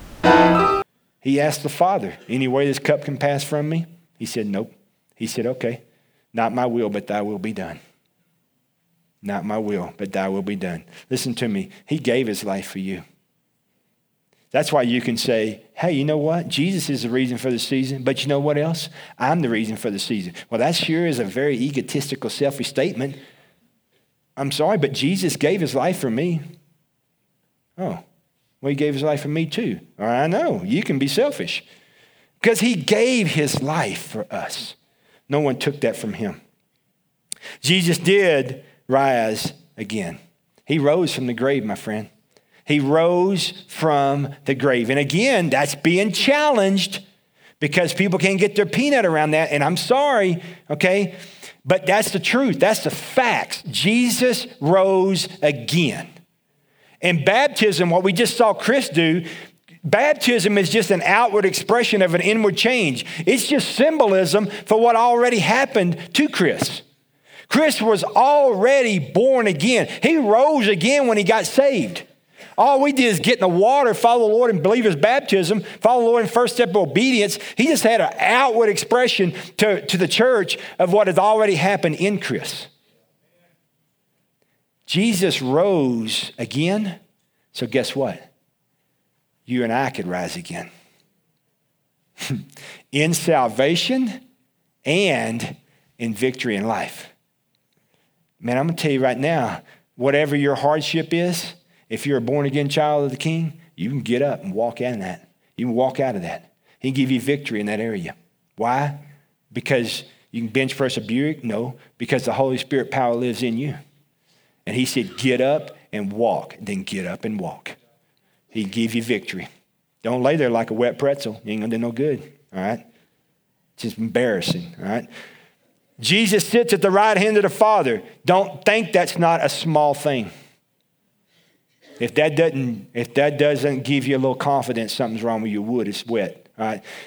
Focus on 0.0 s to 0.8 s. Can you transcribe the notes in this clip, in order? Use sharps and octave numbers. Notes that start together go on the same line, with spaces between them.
F2 D#4 E4 B4 F#5 A5
G4 D#6 E6